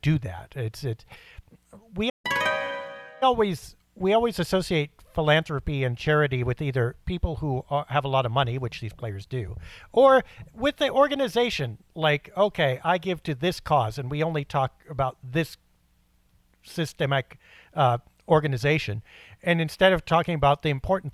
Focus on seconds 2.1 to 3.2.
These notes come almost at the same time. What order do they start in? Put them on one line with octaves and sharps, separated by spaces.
B5 C#5 B4 D#5 G5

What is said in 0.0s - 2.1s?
do that. It's it. We